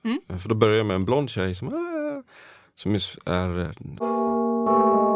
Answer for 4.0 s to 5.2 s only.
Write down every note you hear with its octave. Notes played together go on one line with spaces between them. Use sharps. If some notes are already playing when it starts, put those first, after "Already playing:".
Already playing: A#3 G4 B4 E5 G#5 C#6
A#3
A3 G4 B4 E5 G#5 C#6
G#3